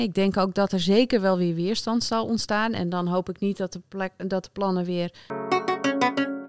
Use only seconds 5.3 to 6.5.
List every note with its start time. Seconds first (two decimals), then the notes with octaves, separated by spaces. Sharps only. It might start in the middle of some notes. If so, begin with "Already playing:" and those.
Already playing: C#3 F#3 A3
5.52 F#4
5.68 F#4
5.84 C#4
6.01 B3
6.17 C#4